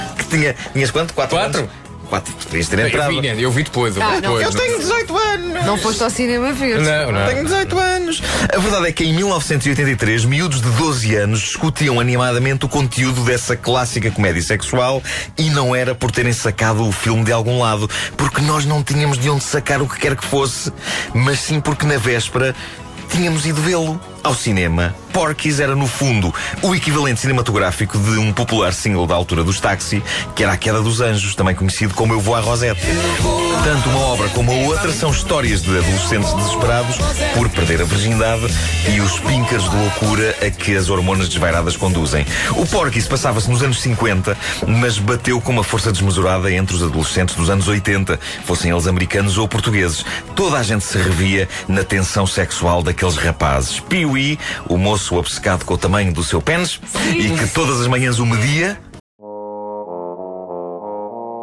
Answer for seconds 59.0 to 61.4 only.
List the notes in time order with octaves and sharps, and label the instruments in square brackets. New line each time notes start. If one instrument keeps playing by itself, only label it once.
[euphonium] G#2
F2
F#2
F2
G#2
A#2